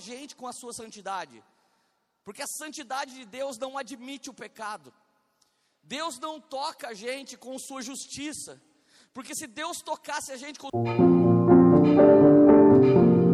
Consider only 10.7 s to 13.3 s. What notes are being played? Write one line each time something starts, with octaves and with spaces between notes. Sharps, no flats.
A#2
F3 C4 F4
A#2
F3 C4 F4
D3
A3 D4 G4
D3
A3 D4 G4
C3
F3 A#3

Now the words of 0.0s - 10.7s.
a gente com a sua santidade, porque a santidade de Deus não admite o pecado. Deus não toca a gente com sua justiça. Porque se Deus tocasse a gente com